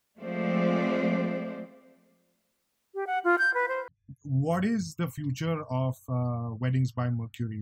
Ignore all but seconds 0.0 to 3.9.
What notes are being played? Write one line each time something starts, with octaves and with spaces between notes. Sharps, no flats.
F3 G#3 A3 C4 C5 D5
G4
F#5
F4
G6
B4
C5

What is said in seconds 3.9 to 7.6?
what is the future of uh, Weddings by Mercury?